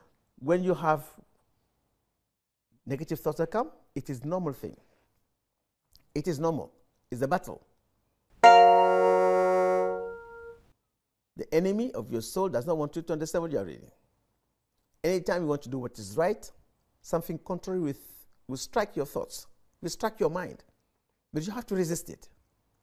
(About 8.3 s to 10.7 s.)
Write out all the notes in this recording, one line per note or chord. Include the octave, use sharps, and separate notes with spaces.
F#3 A#4 F5 F6